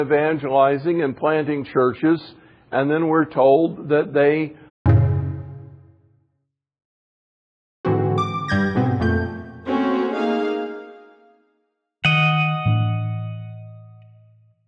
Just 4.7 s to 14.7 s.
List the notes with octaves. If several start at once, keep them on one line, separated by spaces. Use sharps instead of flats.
F#2 A2 C#3
G#2 D3 E3 C4 F#4
D6
G2 G3 G6 G#6 A#6
G#2 B2 B3 C4
F2 A#2 A3 G6
A3 A#3 C4 C#4 F#4
A#3 D#4 G#4 F5
D#3 D#5 F#5
A2 E3 D4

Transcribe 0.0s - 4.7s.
evangelizing and planting churches. And then we're told that they